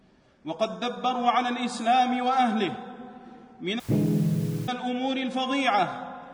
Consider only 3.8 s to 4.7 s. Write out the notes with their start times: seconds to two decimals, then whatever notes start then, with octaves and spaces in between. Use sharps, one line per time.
3.89 A#2 D3 E3 G#3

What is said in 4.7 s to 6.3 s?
الأمور الفظيعة